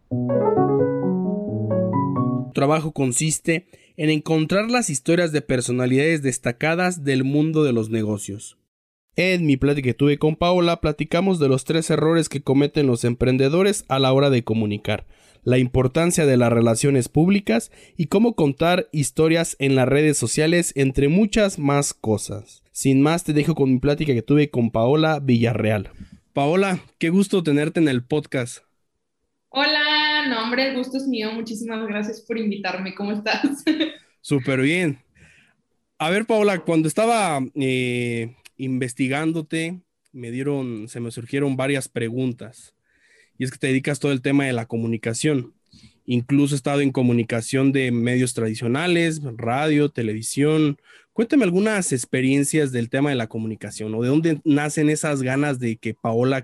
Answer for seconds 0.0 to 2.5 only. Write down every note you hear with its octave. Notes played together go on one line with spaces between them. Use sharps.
B2
C#5
G#3 B4
G#4
A4
C#3 F#4
G#4
C#3 B4
F#3
G#3
A2
F#3 C#5
C#3 B5
B2 C#6